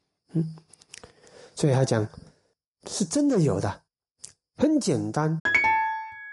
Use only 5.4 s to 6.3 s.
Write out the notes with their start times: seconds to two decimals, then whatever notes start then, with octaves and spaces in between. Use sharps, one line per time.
5.45 G#6
5.55 C#7
5.64 A5